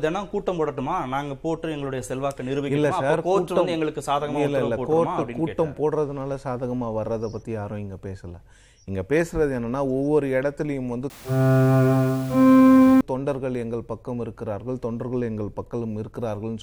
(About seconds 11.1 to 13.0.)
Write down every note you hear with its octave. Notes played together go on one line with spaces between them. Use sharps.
C3
C4